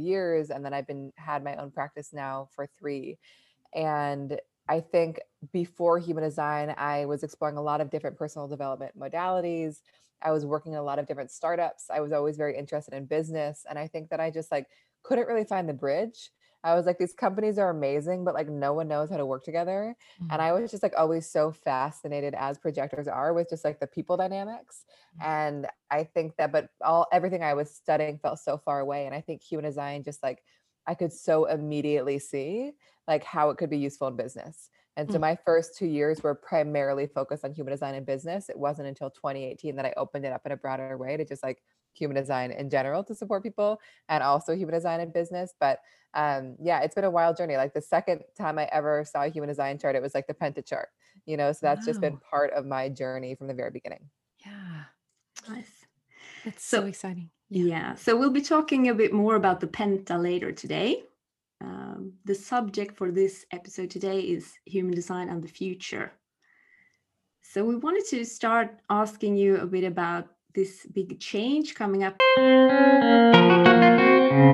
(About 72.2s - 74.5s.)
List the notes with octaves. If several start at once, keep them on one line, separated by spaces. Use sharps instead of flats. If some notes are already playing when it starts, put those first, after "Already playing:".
Already playing: C5
C4
C#4
A#3
F3 A#4
F#4
A#3 F#4
F4
C4 F#4
C#3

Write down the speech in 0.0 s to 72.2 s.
years and then i've been had my own practice now for three and I think before human design, I was exploring a lot of different personal development modalities. I was working in a lot of different startups. I was always very interested in business. And I think that I just like couldn't really find the bridge. I was like, these companies are amazing, but like no one knows how to work together. Mm-hmm. And I was just like always so fascinated as projectors are with just like the people dynamics. Mm-hmm. And I think that, but all everything I was studying felt so far away. And I think human design just like I could so immediately see like how it could be useful in business. And so mm. my first two years were primarily focused on human design and business. It wasn't until 2018 that I opened it up in a broader way to just like human design in general to support people and also human design in business. But um, yeah, it's been a wild journey. Like the second time I ever saw a human design chart, it was like the Penta chart, you know, so that's wow. just been part of my journey from the very beginning. Yeah. Nice. That's so, so exciting. Yeah. yeah. So we'll be talking a bit more about the Penta later today. Um, the subject for this episode today is human design and the future. So we wanted to start asking you a bit about this big change coming up